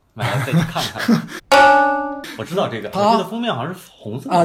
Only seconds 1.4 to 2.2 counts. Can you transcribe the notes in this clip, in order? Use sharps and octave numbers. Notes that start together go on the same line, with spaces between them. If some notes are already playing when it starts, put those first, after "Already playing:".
C#4 D4